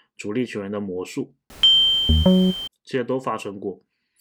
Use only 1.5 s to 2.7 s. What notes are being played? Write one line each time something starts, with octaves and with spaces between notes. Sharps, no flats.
G7
D#2
F#3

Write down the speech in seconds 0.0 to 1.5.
主力球员的魔术，